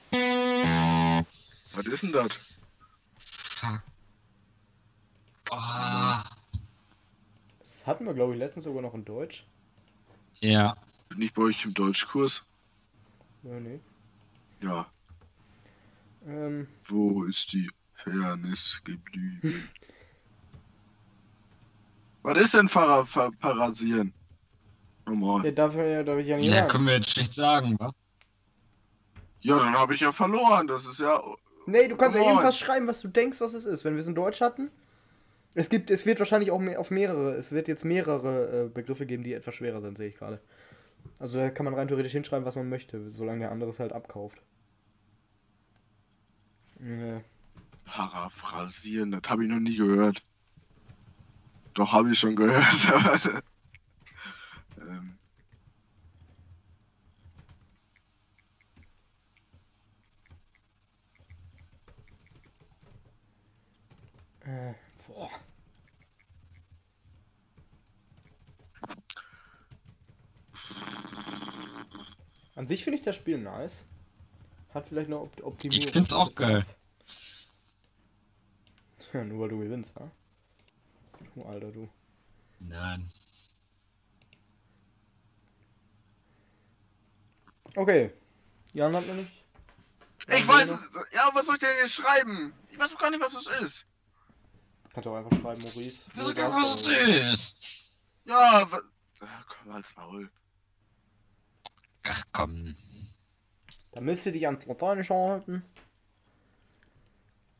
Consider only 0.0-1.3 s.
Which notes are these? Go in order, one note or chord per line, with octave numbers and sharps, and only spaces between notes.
B3
E2